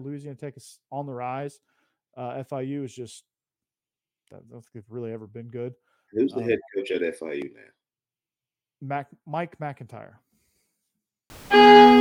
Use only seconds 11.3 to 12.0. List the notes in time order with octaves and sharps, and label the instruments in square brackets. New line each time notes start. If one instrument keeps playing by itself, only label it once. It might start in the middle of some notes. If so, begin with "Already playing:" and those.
[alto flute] B3 [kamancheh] G#4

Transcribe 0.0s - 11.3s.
Louisiana Tech is on the rise. Uh, FIU is just, I don't think they've really ever been good. Who's the um, head coach at FIU now? Mac, Mike MacIntyre.